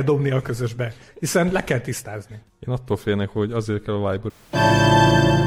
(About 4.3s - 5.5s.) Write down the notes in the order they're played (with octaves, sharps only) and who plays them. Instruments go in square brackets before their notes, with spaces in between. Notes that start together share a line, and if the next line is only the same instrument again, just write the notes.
[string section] A1 A5 G6 [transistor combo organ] C#3 F3 [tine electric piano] D4 E4 C#5